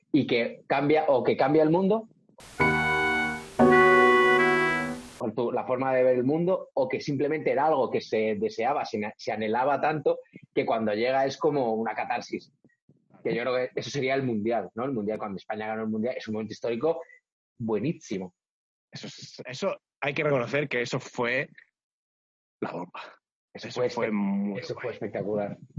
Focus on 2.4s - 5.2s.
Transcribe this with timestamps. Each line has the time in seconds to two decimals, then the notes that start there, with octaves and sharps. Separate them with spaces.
2.60 D#2 F#5 B5 C#7
3.59 D#2 B3 F#4 C#5
3.72 B4
4.39 E4